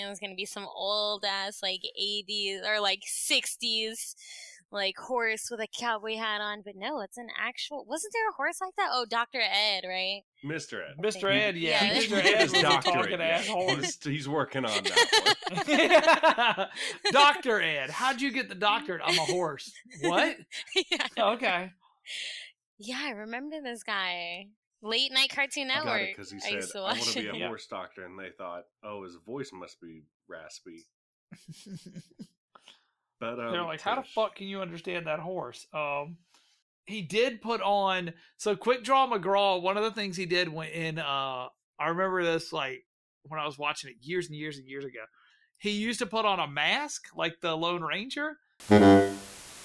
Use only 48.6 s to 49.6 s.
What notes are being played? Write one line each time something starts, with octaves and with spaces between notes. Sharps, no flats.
G#2
G2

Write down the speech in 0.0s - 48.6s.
It was gonna be some old ass like eighties or like sixties like horse with a cowboy hat on, but no, it's an actual wasn't there a horse like that? Oh, Dr. Ed, right? Mr. Ed. Mr. Ed, yeah, Yeah. Mr. Ed was a Doctor talking Ed, ass yeah. horse. He's, he's working on that one. Doctor Ed, how'd you get the doctorate? I'm a horse. What? yeah. Okay. yeah, I remember this guy. Late night Cartoon I got Network. because he said, used to I want to be a Yeah. horse doctor. And they thought, oh, his voice must be raspy. But um, They're like, how the fuck can you understand that horse? Um, he did put on so Quick Draw McGraw. One of the things he did when in uh, I remember this like when I was watching it years and years and years ago. He used to put on a mask like the Lone Ranger,